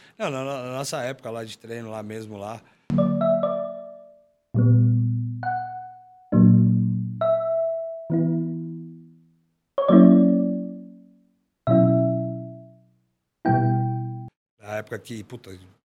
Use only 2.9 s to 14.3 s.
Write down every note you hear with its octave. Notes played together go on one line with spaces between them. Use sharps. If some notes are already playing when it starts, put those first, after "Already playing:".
Already playing: D3 F#3 A#3
D5
E5
D5
A#2 G3 B3
F#5
A#2 F#3 A#3 D4
E5
E3 B3 E4
C#5
F#3 A#3 C#4 E4 D5
B2 F#3 C#4 E4 E5
B2 G3 B3 E4 G5